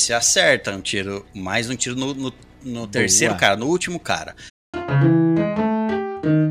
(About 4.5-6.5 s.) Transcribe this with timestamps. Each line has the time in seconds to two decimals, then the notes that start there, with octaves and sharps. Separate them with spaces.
4.74 F4
4.88 C#3
5.01 E3
5.36 G#3
5.56 A3
5.89 G4
6.23 D#3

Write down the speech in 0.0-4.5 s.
Você acerta um tiro, mais um tiro no, no, no terceiro cara, no último cara.